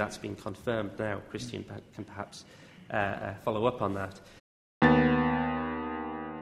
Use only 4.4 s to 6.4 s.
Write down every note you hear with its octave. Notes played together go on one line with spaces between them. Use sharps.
D#2 B3 A6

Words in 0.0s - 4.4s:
that's been confirmed now. Christian can perhaps uh, uh, follow up on that.